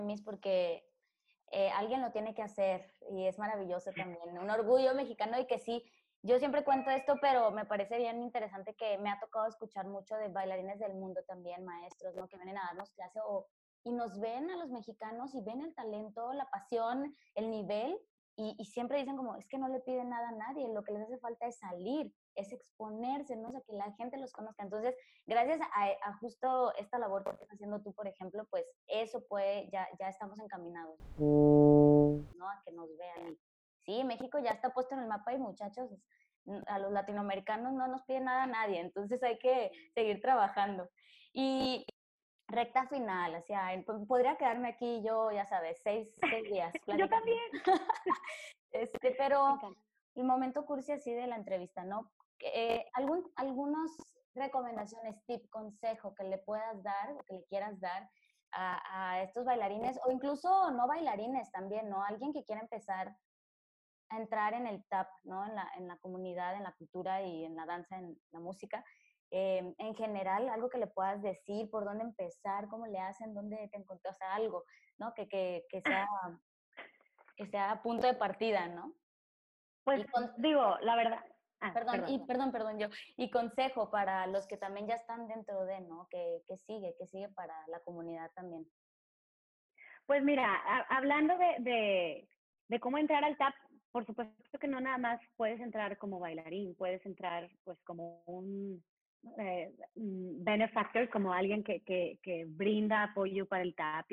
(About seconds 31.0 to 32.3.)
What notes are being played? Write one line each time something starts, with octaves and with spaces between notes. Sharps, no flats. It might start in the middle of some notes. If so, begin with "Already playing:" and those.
D3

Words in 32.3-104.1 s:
¿no? A que nos vean. sí, México ya está puesto en el mapa y muchachos, a los latinoamericanos no nos pide nada a nadie, entonces hay que seguir trabajando. Y recta final, o sea, podría quedarme aquí yo, ya sabes, seis, seis días. yo también. este, pero el momento cursi así de la entrevista, ¿no? Eh, algún, algunos recomendaciones, tip, consejo que le puedas dar o que le quieras dar a, estos bailarines o incluso no bailarines también, ¿no? Alguien que quiera empezar a entrar en el tap, ¿no? En la, en la comunidad, en la cultura y en la danza, en la música. Eh, en general, algo que le puedas decir, por dónde empezar, cómo le hacen, dónde te encontró, o sea, algo, ¿no? Que, que, que sea, que sea punto de partida, ¿no? Pues digo, la verdad, Ah, perdón, y perdón, perdón yo. Y consejo para los que también ya están dentro de, ¿no? Que, que sigue, que sigue para la comunidad también. Pues mira, hablando de, de, de, cómo entrar al TAP, por supuesto que no nada más puedes entrar como bailarín, puedes entrar pues como un eh, benefactor, como alguien que, que, que, brinda apoyo para el TAP